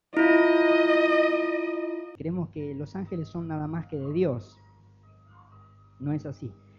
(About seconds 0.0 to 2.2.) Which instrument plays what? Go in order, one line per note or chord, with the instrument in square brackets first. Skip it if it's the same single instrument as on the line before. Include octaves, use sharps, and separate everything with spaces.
[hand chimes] E4 F4 [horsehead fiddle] D#5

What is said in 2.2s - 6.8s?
Creemos que los ángeles son nada más que de Dios. No es así.